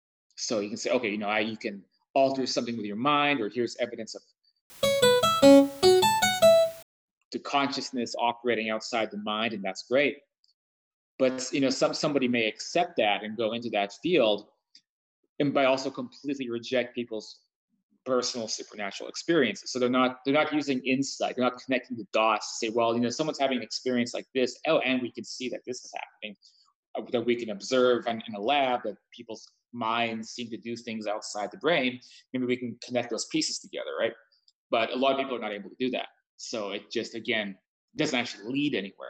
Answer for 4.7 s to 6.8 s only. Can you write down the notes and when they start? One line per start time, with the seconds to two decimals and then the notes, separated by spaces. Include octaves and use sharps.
4.83 C#5
5.03 B4
5.23 E5
5.43 C#4
5.83 F#4
6.02 A5
6.22 F#5
6.42 E5